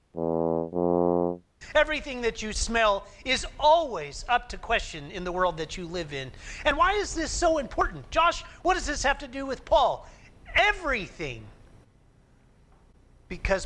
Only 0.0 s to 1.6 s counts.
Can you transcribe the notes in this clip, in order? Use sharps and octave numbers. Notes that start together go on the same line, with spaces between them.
E2
F2